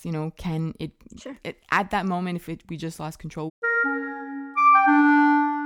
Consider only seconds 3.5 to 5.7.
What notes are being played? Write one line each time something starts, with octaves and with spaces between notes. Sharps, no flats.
A#4
C#4
D6
G5
D4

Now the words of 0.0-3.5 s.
You know, can it, Sure. it at that moment if it, we just lost control?